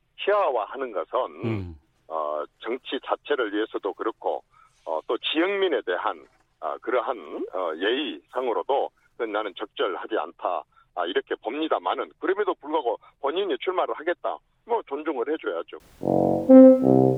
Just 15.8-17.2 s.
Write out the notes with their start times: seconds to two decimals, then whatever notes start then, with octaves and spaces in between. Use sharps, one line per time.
16.02 F#1
16.49 C4
16.83 C2